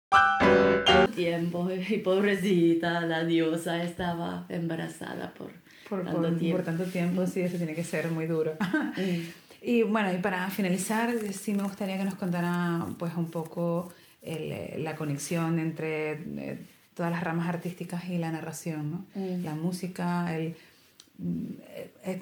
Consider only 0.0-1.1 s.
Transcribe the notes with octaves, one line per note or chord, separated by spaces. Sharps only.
G5 D6 E6 F#6 G6
G#1 F#2 G3 B4
D#2 F#3 G4 F5 F7 G7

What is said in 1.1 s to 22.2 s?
tiempo y pobrecita, la diosa estaba embarazada por por, tanto tiempo, sí, eso tiene que ser muy duro. y bueno, y para finalizar, sí me gustaría que nos contara pues un poco la conexión entre eh, todas las ramas artísticas y la narración, ¿no? Mm. La música, el eh,